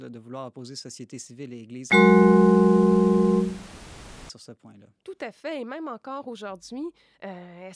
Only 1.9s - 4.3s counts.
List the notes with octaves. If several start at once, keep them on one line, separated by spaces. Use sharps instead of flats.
F#3 G#3 F#4 A#4 C6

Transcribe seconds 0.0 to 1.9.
là, de vouloir opposer société civile et Église